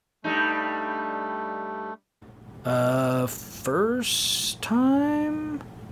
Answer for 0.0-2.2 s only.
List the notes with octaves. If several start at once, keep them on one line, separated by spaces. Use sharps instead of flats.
G2 G3 A3 D#4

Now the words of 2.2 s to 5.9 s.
uh, first time